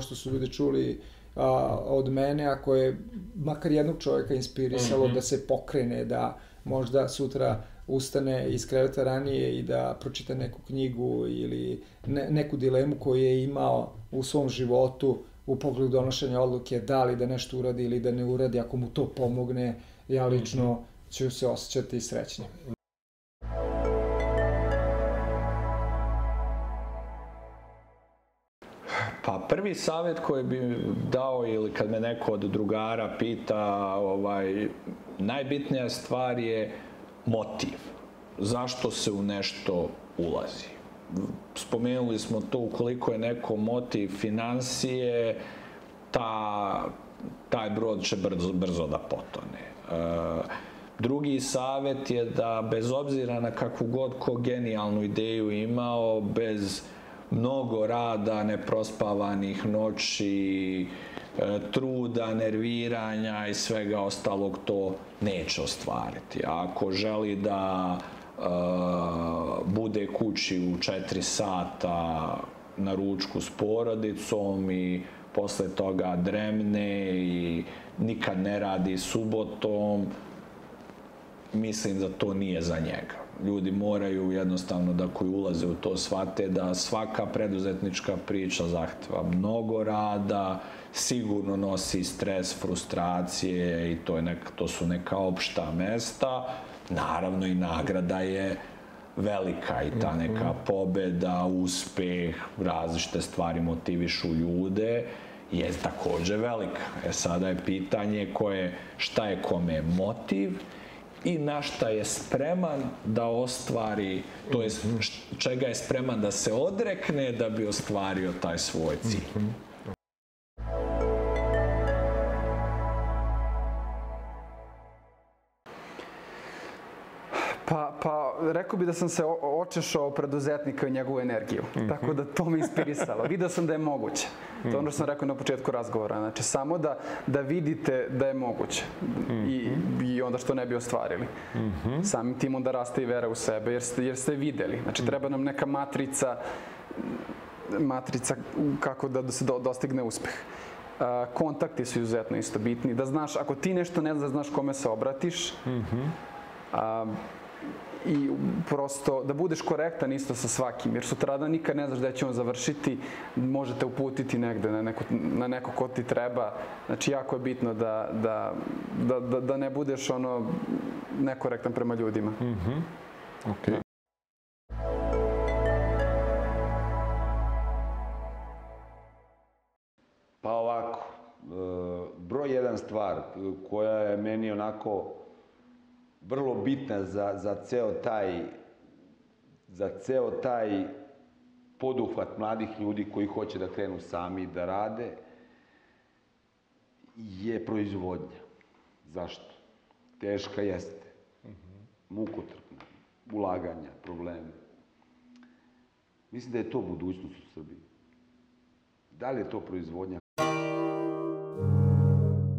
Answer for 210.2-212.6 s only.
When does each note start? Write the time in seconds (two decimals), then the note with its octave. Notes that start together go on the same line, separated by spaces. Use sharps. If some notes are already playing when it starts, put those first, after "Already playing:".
210.38 D#3 E4 G4 D5
211.56 G2 C#3 A#4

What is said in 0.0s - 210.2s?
što su ljudi čuli a, od mene, ako je makar jednog čovjeka inspirisalo mm -hmm. da se pokrene, da možda sutra ustane iz kreveta ranije i da pročita neku knjigu ili ne, neku dilemu koju je imao u svom životu u pogledu donošenja odluke da li da nešto uradi ili da ne uradi, ako mu to pomogne, ja lično ću se osjećati srećnim. Pa prvi savjet koji bi dao ili kad me neko od drugara pita, ovaj, najbitnija stvar je motiv. Zašto se u nešto ulazi? Spomenuli smo to ukoliko je neko motiv financije, ta, taj brod će brzo, brzo da potone. E, drugi savjet je da bez obzira na kakvu god ko genijalnu ideju imao, bez mnogo rada, neprospavanih noći, e, truda, nerviranja i svega ostalog to neće ostvariti. Ako želi da e, bude kući u 4 sata na ručku s porodicom i posle toga dremne i nikad ne radi subotom, mislim da to nije za njega ljudi moraju jednostavno da koji ulaze u to shvate da svaka preduzetnička priča zahteva mnogo rada, sigurno nosi stres, frustracije i to, je neka, to su neka opšta mesta. Naravno i nagrada je velika i ta neka mhm. pobeda, uspeh, različite stvari motivišu ljude je takođe velika. E sada je pitanje koje, šta je kome motiv i na šta je spreman da ostvari, to je čega je spreman da se odrekne da bi ostvario taj svoj cilj. Pa, pa rekao bi da sam se očešao preduzetnika i njegovu energiju. Tako da to me inspirisalo. Video sam da je moguće. To je ono što sam rekao na početku razgovora. Znači, samo da, da vidite da je moguće. I, I onda što ne bi ostvarili. Samim tim onda raste i vera u sebe, jer ste, jer ste videli. Znači, treba nam neka matrica matrica kako da se do, dostigne uspeh. Kontakti su izuzetno isto bitni. Da znaš, ako ti nešto ne znaš, da znaš kome se obratiš, a, i prosto da budeš korektan isto sa svakim, jer sutrada nikad ne znaš gde će on završiti, možete uputiti negde na neko, na neko ko ti treba. Znači, jako je bitno da, da, da, da, da ne budeš ono nekorektan prema ljudima. Mhm. Okej. Pa ovako, e, broj jedan stvar koja je meni onako vrlo bitna za, za ceo taj za ceo taj poduhvat mladih ljudi koji hoće da krenu sami da rade je proizvodnja. Zašto? Teška jeste. Mukotrpna. Ulaganja, probleme. Mislim da je to budućnost u Srbiji. Da li je to proizvodnja